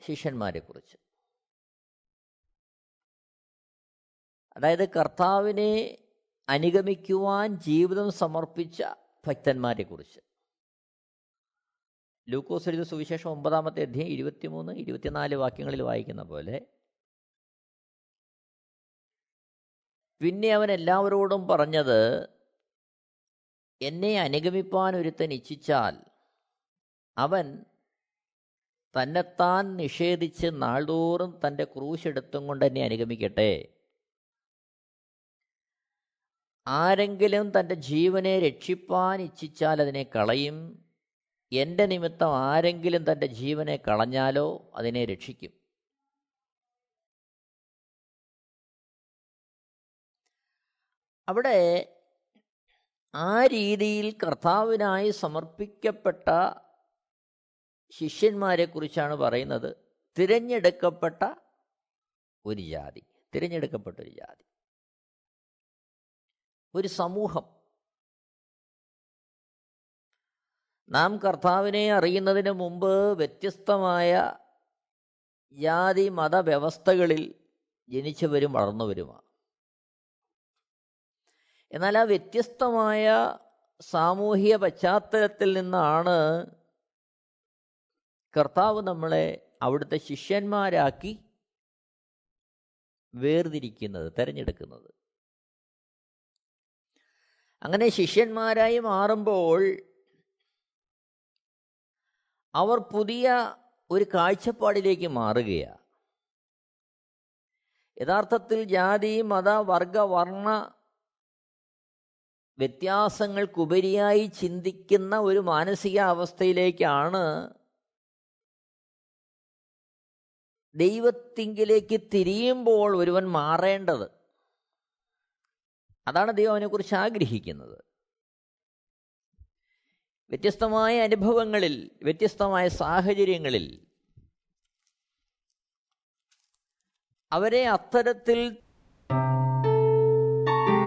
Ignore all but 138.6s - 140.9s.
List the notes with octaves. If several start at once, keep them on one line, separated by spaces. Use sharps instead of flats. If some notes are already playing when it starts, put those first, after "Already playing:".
C3
A4
A5 A#5 C#6
G#3 G4